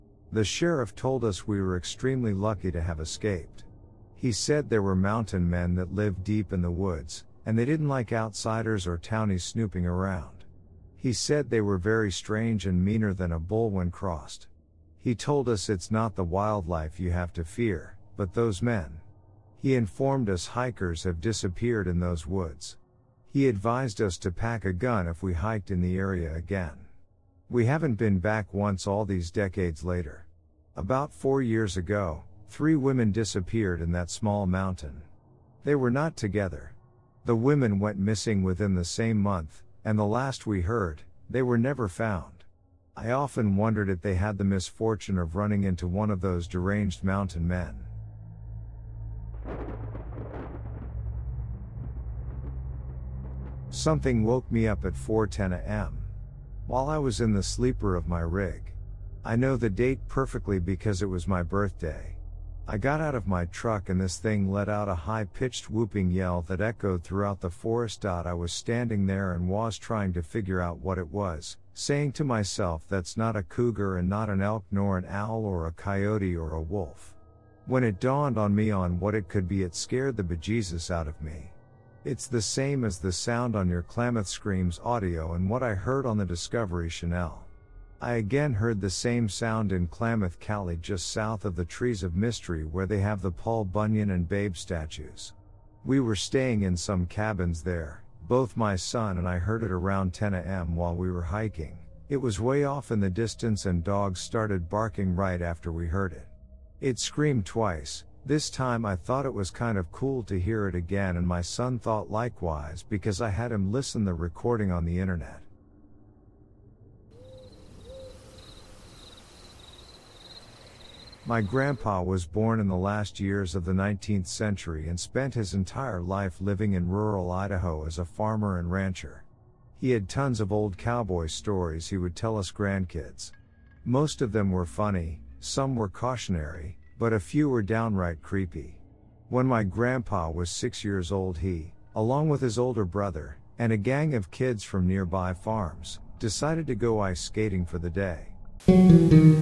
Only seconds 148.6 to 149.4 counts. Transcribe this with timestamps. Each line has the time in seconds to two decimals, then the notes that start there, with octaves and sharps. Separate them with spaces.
148.68 F#3
148.89 E3
149.11 D#3